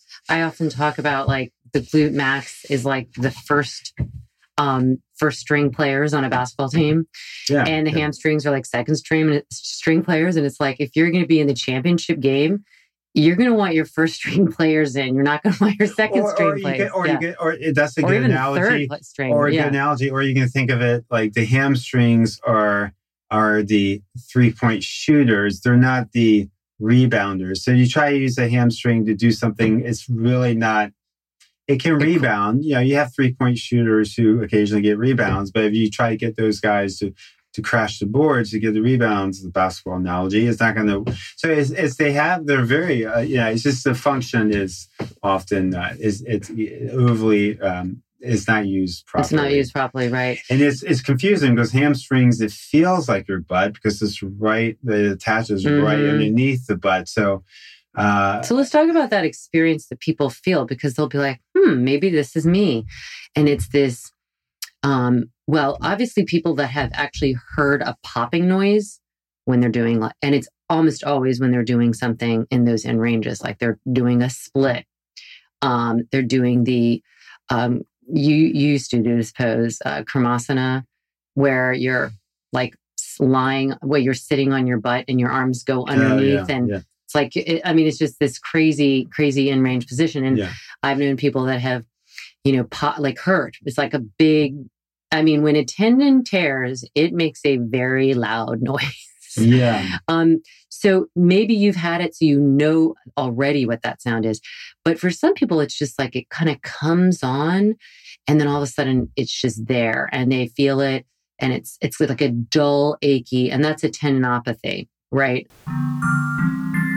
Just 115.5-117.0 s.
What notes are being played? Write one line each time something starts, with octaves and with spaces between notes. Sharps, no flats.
D3 F3 B3
D3 F3 B3 D6 F6
E3 G3 C4
E3 G3 C4 A6 C7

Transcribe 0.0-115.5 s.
I often talk about like the glute max is like the first um, first string players on a basketball team. Yeah, and the yeah. hamstrings are like second string string players. And it's like if you're going to be in the championship game, you're going to want your first string players in. You're not going to want your second or, string or players. Get, or yeah. you get, or that's a or good analogy. String, or a yeah. good analogy. Or you can think of it like the hamstrings are are the three point shooters. They're not the rebounders. So you try to use a hamstring to do something. It's really not it can rebound. You know, you have three point shooters who occasionally get rebounds, but if you try to get those guys to to crash the boards to get the rebounds, the basketball analogy, it's not going to. So it's, it's, they have they're very uh, yeah. It's just the function is often uh, is it's overly. Um, it's not used properly. It's not used properly, right? And it's it's confusing because hamstrings it feels like your butt because it's right the attaches mm-hmm. right underneath the butt. So uh, so let's talk about that experience that people feel because they'll be like, hmm, maybe this is me. And it's this, um, well, obviously people that have actually heard a popping noise when they're doing, and it's almost always when they're doing something in those end ranges, like they're doing a split. Um, they're doing the, um, you, you used to do this pose, uh, Kurmasana, where you're like lying, where you're sitting on your butt and your arms go underneath yeah, and yeah it's like, it, I mean, it's just this crazy, crazy in range position. And yeah. I've known people that have, you know, pot, like hurt. It's like a big, I mean, when a tendon tears, it makes a very loud noise. Yeah. um, so maybe you've had it, so you know already what that sound is. But for some people, it's just like it kind of comes on and then all of a sudden it's just there and they feel it and it's it's like a dull, achy, and that's a tendinopathy, right?